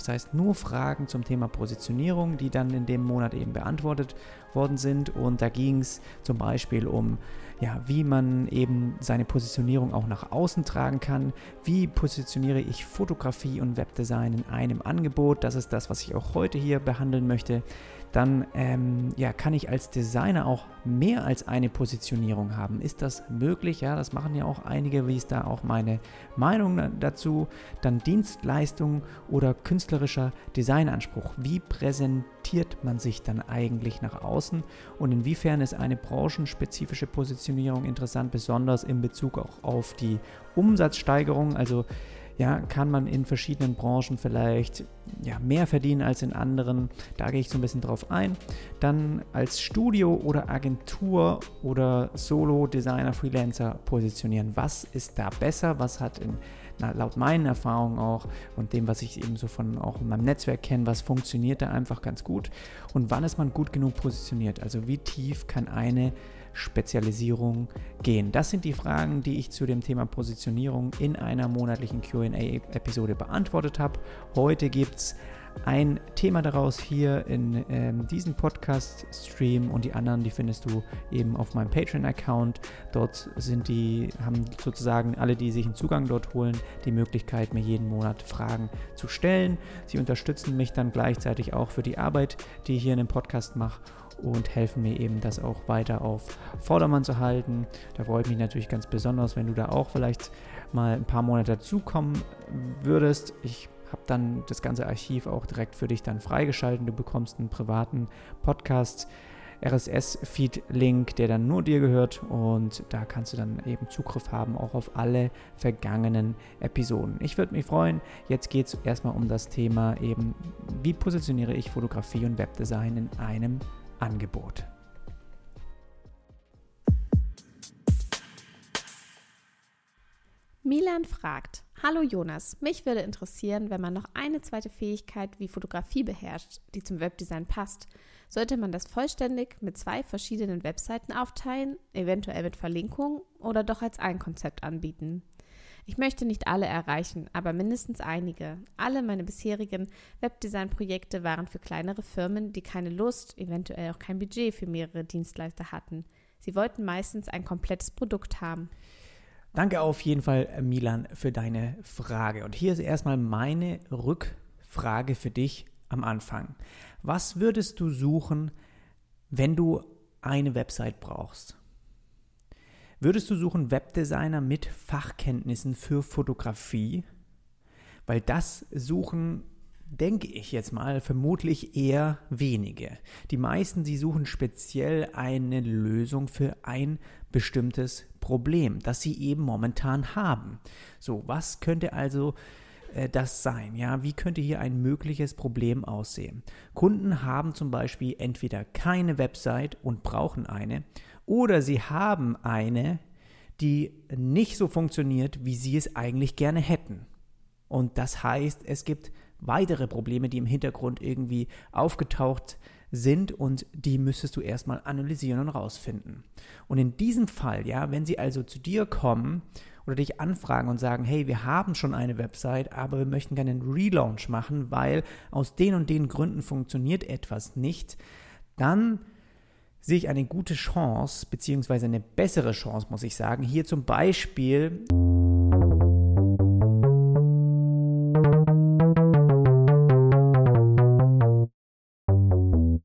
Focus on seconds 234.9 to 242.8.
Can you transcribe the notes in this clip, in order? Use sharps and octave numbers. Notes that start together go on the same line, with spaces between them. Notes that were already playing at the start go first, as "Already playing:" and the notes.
Already playing: F2
F#2
F2
E2
F2
G2
G2
A2
C#3
D3
D#3
D3
D#3
D#3
E3
E3
D3
C#3
C3
D3
C3
C#3
C3
B2
A#2
B2
C3
A#2
G2
F#2
E2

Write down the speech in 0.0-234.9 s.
Das heißt, nur Fragen zum Thema Positionierung, die dann in dem Monat eben beantwortet worden sind. Und da ging es zum Beispiel um, ja, wie man eben seine Positionierung auch nach außen tragen kann. Wie positioniere ich Fotografie und Webdesign in einem Angebot? Das ist das, was ich auch heute hier behandeln möchte dann ähm, ja, kann ich als Designer auch mehr als eine Positionierung haben. Ist das möglich? Ja, das machen ja auch einige. Wie ist da auch meine Meinung dazu? Dann Dienstleistung oder künstlerischer Designanspruch. Wie präsentiert man sich dann eigentlich nach außen und inwiefern ist eine branchenspezifische Positionierung interessant, besonders in Bezug auch auf die Umsatzsteigerung? Also ja, kann man in verschiedenen Branchen vielleicht ja, mehr verdienen als in anderen. Da gehe ich so ein bisschen drauf ein. Dann als Studio oder Agentur oder Solo-Designer, Freelancer positionieren. Was ist da besser? Was hat in, na, laut meinen Erfahrungen auch und dem, was ich eben so von auch in meinem Netzwerk kenne, was funktioniert da einfach ganz gut? Und wann ist man gut genug positioniert? Also wie tief kann eine Spezialisierung gehen? Das sind die Fragen, die ich zu dem Thema Positionierung in einer monatlichen QA-Episode beantwortet habe. Heute gibt es ein Thema daraus hier in ähm, diesem Podcast-Stream und die anderen, die findest du eben auf meinem Patreon-Account. Dort sind die, haben sozusagen alle, die sich einen Zugang dort holen, die Möglichkeit, mir jeden Monat Fragen zu stellen. Sie unterstützen mich dann gleichzeitig auch für die Arbeit, die ich hier in dem Podcast mache und helfen mir eben, das auch weiter auf Vordermann zu halten. Da freue ich mich natürlich ganz besonders, wenn du da auch vielleicht mal ein paar Monate dazukommen würdest. Ich habe dann das ganze Archiv auch direkt für dich dann freigeschalten. Du bekommst einen privaten Podcast. RSS-Feed-Link, der dann nur dir gehört und da kannst du dann eben Zugriff haben auch auf alle vergangenen Episoden. Ich würde mich freuen. Jetzt geht es erstmal um das Thema eben, wie positioniere ich Fotografie und Webdesign in einem Angebot. Milan fragt, Hallo Jonas, mich würde interessieren, wenn man noch eine zweite Fähigkeit wie Fotografie beherrscht, die zum Webdesign passt, sollte man das vollständig mit zwei verschiedenen Webseiten aufteilen, eventuell mit Verlinkung oder doch als ein Konzept anbieten? Ich möchte nicht alle erreichen, aber mindestens einige. Alle meine bisherigen Webdesign-Projekte waren für kleinere Firmen, die keine Lust, eventuell auch kein Budget für mehrere Dienstleister hatten. Sie wollten meistens ein komplettes Produkt haben. Danke auf jeden Fall, Milan, für deine Frage. Und hier ist erstmal meine Rückfrage für dich am Anfang. Was würdest du suchen, wenn du eine Website brauchst? Würdest du suchen Webdesigner mit Fachkenntnissen für Fotografie? Weil das suchen, denke ich jetzt mal, vermutlich eher wenige. Die meisten, die suchen speziell eine Lösung für ein bestimmtes Problem, das sie eben momentan haben. So, was könnte also äh, das sein? Ja, wie könnte hier ein mögliches Problem aussehen? Kunden haben zum Beispiel entweder keine Website und brauchen eine oder sie haben eine, die nicht so funktioniert, wie sie es eigentlich gerne hätten. Und das heißt, es gibt weitere Probleme, die im Hintergrund irgendwie aufgetaucht sind und die müsstest du erstmal analysieren und rausfinden. Und in diesem Fall, ja, wenn sie also zu dir kommen oder dich anfragen und sagen, hey, wir haben schon eine Website, aber wir möchten gerne einen Relaunch machen, weil aus den und den Gründen funktioniert etwas nicht, dann sehe ich eine gute Chance, beziehungsweise eine bessere Chance, muss ich sagen, hier zum Beispiel